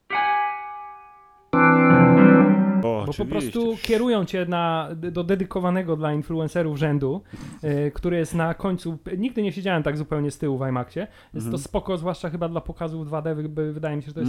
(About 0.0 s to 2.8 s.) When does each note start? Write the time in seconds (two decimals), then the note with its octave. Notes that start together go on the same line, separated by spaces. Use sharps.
0.10 G4 F#5 G#5
1.53 E3 C4 D4
1.90 C3 F3
2.17 F#3 G3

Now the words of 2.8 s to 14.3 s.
bo po oczywiście. prostu kierują cię na, do dedykowanego dla influencerów rzędu, e, który jest na końcu, nigdy nie siedziałem tak zupełnie z tyłu w IMAXie, jest to spoko, zwłaszcza chyba dla pokazów 2D, wy- wy- wydaje mi się, że to jest